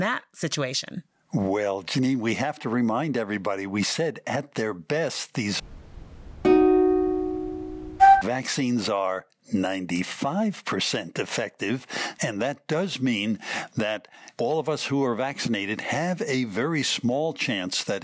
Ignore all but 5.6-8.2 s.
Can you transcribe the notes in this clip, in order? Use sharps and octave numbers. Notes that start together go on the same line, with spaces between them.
D#4 F#4
G5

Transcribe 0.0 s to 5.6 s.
that situation? Well, Janine, we have to remind everybody we said at their best, these